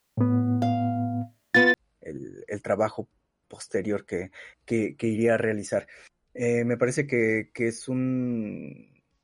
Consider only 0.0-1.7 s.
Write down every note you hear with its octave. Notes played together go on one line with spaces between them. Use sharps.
A2 B3
F5
B3 F4 A6